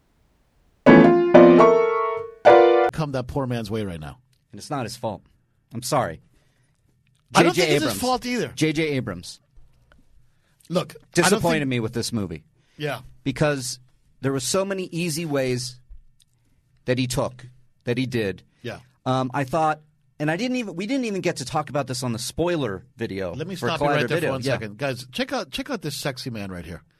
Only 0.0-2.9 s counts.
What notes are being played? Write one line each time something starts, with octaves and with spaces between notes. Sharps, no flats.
E3 F3 A3 B3 C#4
F4
F3 B3 C4 F4 D5 D#5
A4 A#4 E5 C#6
F4 A#4 B4 D5 F5 F#5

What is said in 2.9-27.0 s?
come that poor man's way right now. and it's not his fault. I'm sorry. I don't J.J. think it's his Abrams. fault either. J.J. Abrams Look, disappointed think- me with this movie. Yeah. because there were so many easy ways that he took that he did. Yeah. Um, I thought, and I didn't even we didn't even get to talk about this on the spoiler video. Let me stop you right there video. for one Yeah. second, guys. Check out check out this sexy man right here.